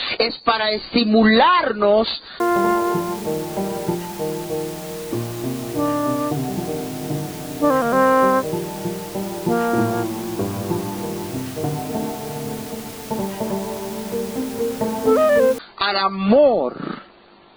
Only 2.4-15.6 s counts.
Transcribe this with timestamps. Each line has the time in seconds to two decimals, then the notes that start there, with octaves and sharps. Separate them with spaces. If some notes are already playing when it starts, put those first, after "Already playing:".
Already playing: A#3 F4
2.56 G3
2.64 A3
2.94 F3
3.25 D#3
3.57 G3
3.88 F3
4.19 D#3
4.50 D#3
5.13 A#2
5.43 C3
5.74 D#3 D4
6.05 C3
6.31 D3
6.36 C3
6.48 G3
6.57 F3
6.67 D#3
7.10 D3
7.13 D#3
7.60 D#3 D4
7.70 C4
7.82 A#3
7.92 G3 C4
8.22 G3
8.43 D#3
8.53 F3
8.85 F3
9.15 G3
9.46 F3 A#3
9.73 A#2
9.78 A2
10.39 G2
10.70 F3
11.01 D#3
11.33 C3
11.56 D#3
11.63 D3
11.88 A#3
11.94 A3
12.72 A3
13.11 A3
13.19 G3
13.40 A3
13.50 G3
14.12 A#3
14.35 C4
14.58 A#3
14.81 A3
15.05 C4 A4
15.17 D#5
15.29 D5
15.35 A#3 C5